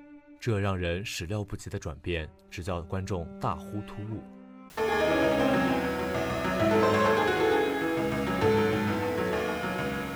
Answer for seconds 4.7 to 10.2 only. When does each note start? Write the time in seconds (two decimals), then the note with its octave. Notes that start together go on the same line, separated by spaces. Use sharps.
4.77 D#2 A4
4.88 G#4
4.92 D#2
5.00 D#4
5.07 E3 C#4
5.22 C#2 D#4
5.31 C#4
5.38 C#2 C4
5.48 C#4
5.53 F#3
5.68 E2
5.84 E2
5.99 F#3
6.14 C2
6.30 C2
6.44 F#3
6.59 G#2 E4
6.71 A4
6.75 F#3
6.83 C5
6.90 G#2 C#5
7.05 D#2 A4
7.17 G#4
7.21 D#2
7.27 F#4
7.36 E3 A4
7.51 F#2 G#4
7.66 F#2
7.81 E3
7.97 C#2
8.12 C#2
8.27 F#3
8.41 G#2 A4
8.57 F#3
8.73 G#2
8.88 E2
9.03 E2
9.18 F#3
9.33 D#2
9.48 D#2
9.63 F#3
9.78 C#2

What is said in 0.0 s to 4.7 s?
这让人始料不及的转变，只叫观众大呼突兀。